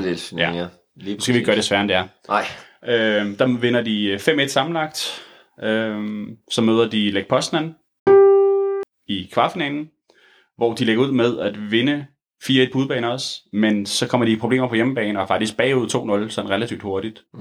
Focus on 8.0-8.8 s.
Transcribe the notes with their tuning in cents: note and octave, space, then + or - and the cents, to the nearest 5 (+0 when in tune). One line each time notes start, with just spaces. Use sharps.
G4 +10